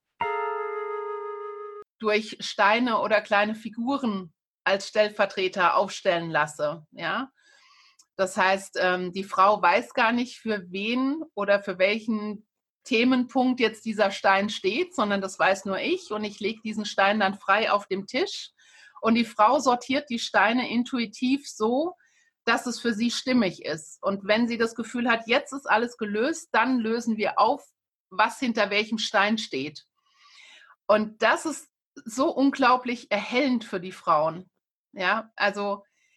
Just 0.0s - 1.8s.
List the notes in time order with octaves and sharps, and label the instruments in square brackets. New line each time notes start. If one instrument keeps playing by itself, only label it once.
[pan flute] G#4 [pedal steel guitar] A4 F5 A#5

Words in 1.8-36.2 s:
durch Steine oder kleine Figuren als Stellvertreter aufstellen lasse, ja. Das heißt, ähm, die Frau weiß gar nicht, für wen oder für welchen Themenpunkt jetzt dieser Stein steht, sondern das weiß nur ich und ich lege diesen Stein dann frei auf dem Tisch und die Frau sortiert die Steine intuitiv so, dass es für sie stimmig ist. Und wenn sie das Gefühl hat, jetzt ist alles gelöst, dann lösen wir auf, was hinter welchem Stein steht. Und das ist so unglaublich erhellend für die Frauen. Ja, also,